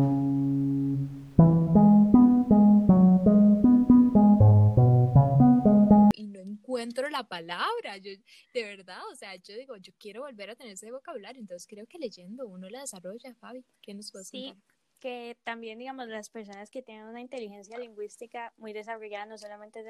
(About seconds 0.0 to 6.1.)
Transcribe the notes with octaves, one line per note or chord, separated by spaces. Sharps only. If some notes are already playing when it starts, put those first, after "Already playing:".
Already playing: C#3
E3
G#3
B3
G#3
F#3
G#3
B3
B3
G#3
G#2
B2
C#3
B3
G#3
G#3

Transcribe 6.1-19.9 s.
Y no encuentro la palabra. Yo, de verdad, o sea, yo digo, yo quiero volver a tener ese vocabulario. Entonces creo que leyendo uno la desarrolla, Fabi. ¿Qué nos puedes Sí, contar? que también, digamos, las personas que tienen una inteligencia lingüística muy desarrollada, no solamente de